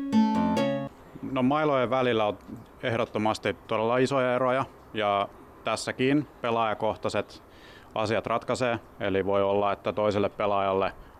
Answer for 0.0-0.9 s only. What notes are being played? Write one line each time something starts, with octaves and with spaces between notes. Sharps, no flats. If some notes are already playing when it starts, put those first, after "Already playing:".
Already playing: C#4 C#5
A3
F2
C#3 C#4 C#5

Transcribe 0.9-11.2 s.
No mailojen välillä on ehdottomasti todella isoja eroja ja tässäkin pelaajakohtaiset asiat ratkaisee. Eli voi olla, että toiselle pelaajalle–